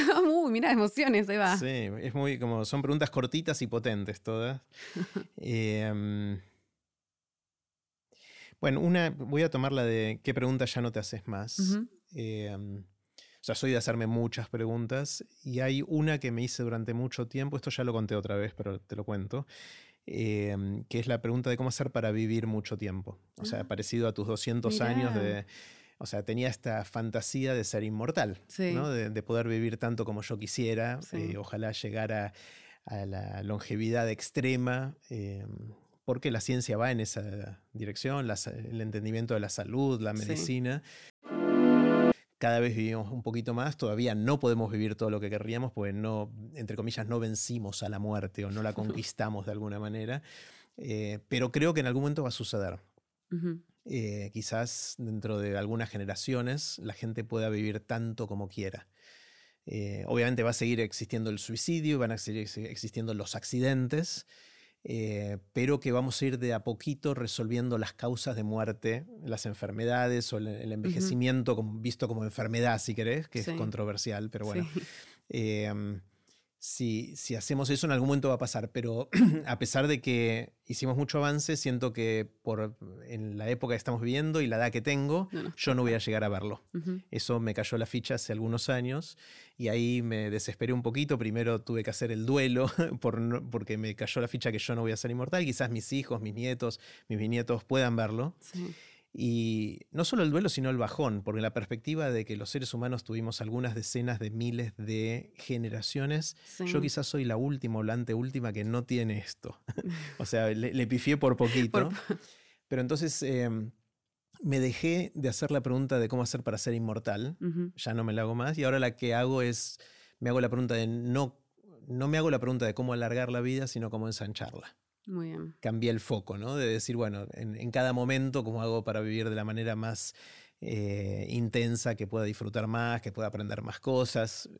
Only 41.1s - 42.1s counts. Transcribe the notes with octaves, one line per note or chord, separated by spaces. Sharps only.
E3 G#3 B3 D4 F4